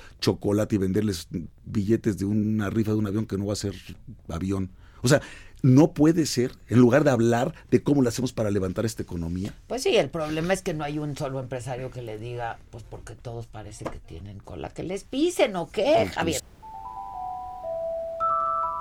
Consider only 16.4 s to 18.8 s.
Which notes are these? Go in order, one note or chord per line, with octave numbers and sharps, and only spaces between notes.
A5
G5
B5
G5
F#5
E5
E6
D6
E6
D6
B5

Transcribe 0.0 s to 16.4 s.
chocolate y venderles billetes de una rifa de un avión que no va a ser avión. O sea, no puede ser, en lugar de hablar de cómo lo hacemos para levantar esta economía, Pues sí, el problema es que no hay un solo empresario que le diga, pues porque todos parece que tienen cola que les pisen o qué, Pues, Javier.